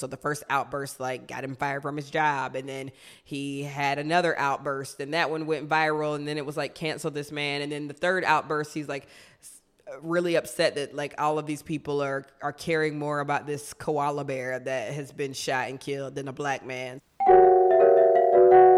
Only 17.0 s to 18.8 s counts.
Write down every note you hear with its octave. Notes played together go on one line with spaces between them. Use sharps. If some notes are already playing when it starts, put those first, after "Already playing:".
G5
F#4 G4 A#4 C#5 F#5
F5
E5
G4 A#4 C#5 F5
E5
F5
F#4 B4 D5 F5
F#4 F#5